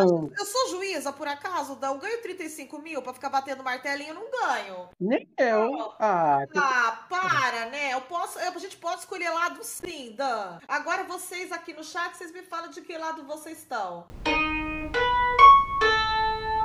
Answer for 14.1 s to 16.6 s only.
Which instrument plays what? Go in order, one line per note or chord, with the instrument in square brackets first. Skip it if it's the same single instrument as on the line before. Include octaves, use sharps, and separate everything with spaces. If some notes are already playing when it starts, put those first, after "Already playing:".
[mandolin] D#4
B4
C#6
A4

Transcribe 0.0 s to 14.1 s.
Eu sou juíza, por acaso, Dan. Eu ganho 35 mil pra ficar batendo martelinho? Não ganho. Nem eu. Ah, que- Ah, para, né? Eu posso, eu- a gente pode escolher lado sim, Dan. Agora vocês aqui no chat, vocês me falam de que lado vocês estão.